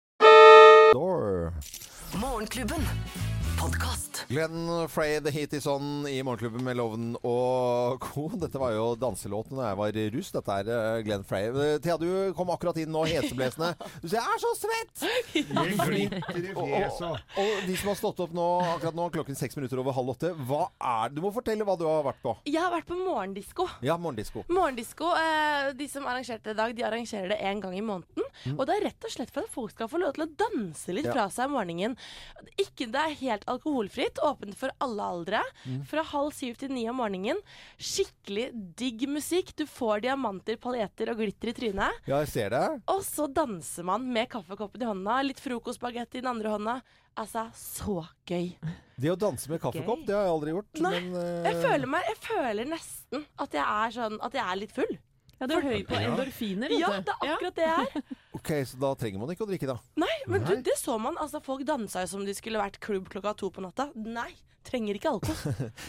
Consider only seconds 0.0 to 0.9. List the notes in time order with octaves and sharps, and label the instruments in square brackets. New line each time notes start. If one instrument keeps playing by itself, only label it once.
[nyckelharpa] A4 D#5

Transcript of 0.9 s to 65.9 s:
Door'. Morgenklubben. Podkast. Glenn Frey, The Heat Is On i Morgenklubben med Loven og co. Dette var jo danselåten da jeg var russ. Dette er eh, Glenn Frey. Eh, Thea, du kom akkurat inn nå, heseblesende. Du sier 'jeg er så svett'! Glitter i Og, og, og de som har stått opp nå, akkurat nå, klokken seks minutter over halv åtte, hva er det? Du må fortelle hva du har vært på. Jeg har vært på morgendisko. Ja, morgendisko. Morgendisko, eh, De som arrangerte det i dag, de arrangerer det én gang i måneden. Og det er rett og slett for at folk skal få lov til å danse litt Ja. fra seg om morgenen. Ikke, det er helt alkoholfritt, åpent for alle aldre. Fra halv syv til ni om morgenen. Skikkelig digg musikk. Du får diamanter, paljetter og glitter i trynet. Ja, jeg ser det. Og så danser man med kaffekoppen i hånda, litt frokostbagett i den andre hånda. Altså, så gøy. Det å danse med kaffekopp, Gøy. det har jeg aldri gjort. Nei, men, uh... Jeg føler, meg, jeg føler nesten at jeg er sånn At jeg er litt full. Ja, du er høy på endorfiner, Ja, det er akkurat det jeg er. Ok, så da trenger man ikke å drikke, da. Nei, men du, det så man. Altså, folk dansa jo som de skulle vært klubb klokka to på natta. Nei, trenger ikke alkohol.